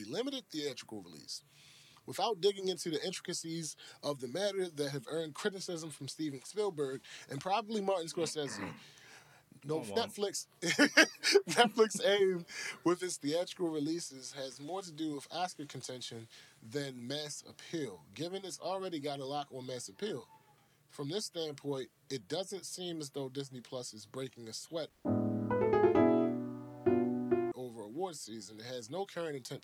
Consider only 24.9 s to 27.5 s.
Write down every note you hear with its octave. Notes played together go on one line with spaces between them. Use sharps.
A2 G#3 B3 D4
B4
A4
G#4
F4 A4
B2 B3 D4 E4 G#4
B2 B3 D4 F4
F4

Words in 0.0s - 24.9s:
limited theatrical release. Without digging into the intricacies of the matter that have earned criticism from Steven Spielberg and probably Martin Scorsese, mm-hmm. no, Netflix Netflix aim with its theatrical releases has more to do with Oscar contention than mass appeal, given it's already got a lock on mass appeal. From this standpoint, it doesn't seem as though Disney Plus is breaking a sweat